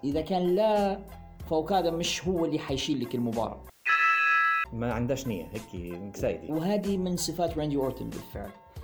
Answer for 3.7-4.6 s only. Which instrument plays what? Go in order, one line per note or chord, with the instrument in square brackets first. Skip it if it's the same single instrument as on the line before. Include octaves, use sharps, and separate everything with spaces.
[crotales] E6 G#6 A6 B6 D#7 E7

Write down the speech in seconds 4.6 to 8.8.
ما عندهاش نية هيك كسايدي وهذه من صفات راندي اورتون بالفعل.